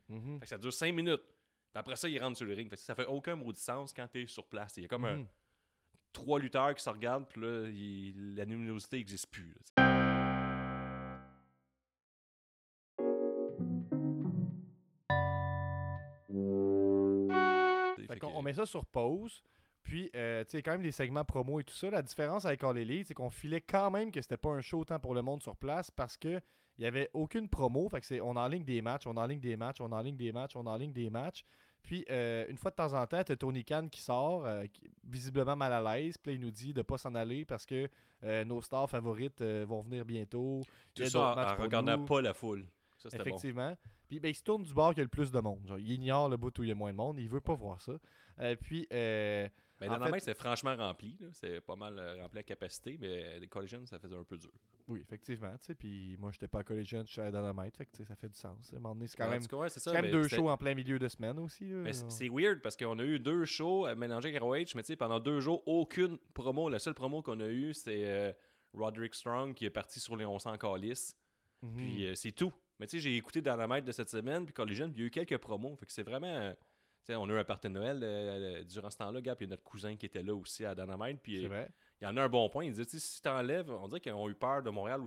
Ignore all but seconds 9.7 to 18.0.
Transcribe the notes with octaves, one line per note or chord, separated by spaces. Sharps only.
C2 C4 G5 G6
B3 D4 F#4 G#4 A#4 C#5
G#2 F3 B3
D3 C4 D#4
A#2 D3 E3 F#3
F#2 C#3 D5 F#5 B5 A6
G2
F#4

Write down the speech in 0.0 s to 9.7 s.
Mhm. Fait que ça dure 5 minutes. Puis après ça, ils rentrent sur le ring. Fait que ça fait aucun maudit sens quand t'es sur place. Il y a comme un- Mhm. trois lutteurs qui se regardent, puis là, il- la luminosité n'existe plus. là.